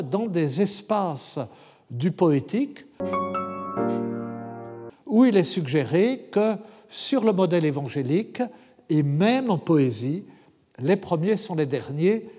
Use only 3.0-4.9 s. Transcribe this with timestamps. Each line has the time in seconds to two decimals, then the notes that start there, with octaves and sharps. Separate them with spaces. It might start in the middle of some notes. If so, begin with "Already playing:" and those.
Already playing: G2 F#3 C#4
3.13 C#6
3.34 E6
3.76 A#2 G3 A#3 D4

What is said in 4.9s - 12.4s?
où il est suggéré que sur le modèle évangélique, et même en poésie, les premiers sont les derniers